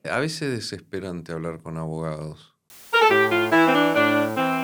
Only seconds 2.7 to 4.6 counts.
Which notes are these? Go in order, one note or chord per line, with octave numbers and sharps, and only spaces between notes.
A#4
A4
A2 G4
F4
E3 E4
C4
D4
A2 D4
E3 C4